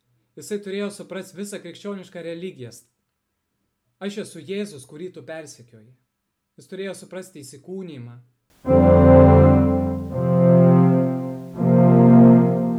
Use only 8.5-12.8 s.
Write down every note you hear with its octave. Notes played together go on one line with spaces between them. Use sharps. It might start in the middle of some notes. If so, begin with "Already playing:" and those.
F2 D3 G3 C4
C3 F3 C4
C3 F3 A#3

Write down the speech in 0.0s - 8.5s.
jisai turėjo suprasti visą krikščionišką religiją. Aš esu Jėzus, kurį tu persekioji. Jis turėjo suprasti įsikūnymą.